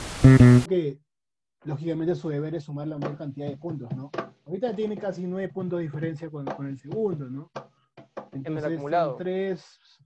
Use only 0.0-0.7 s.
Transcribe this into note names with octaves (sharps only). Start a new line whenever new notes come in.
C3
B2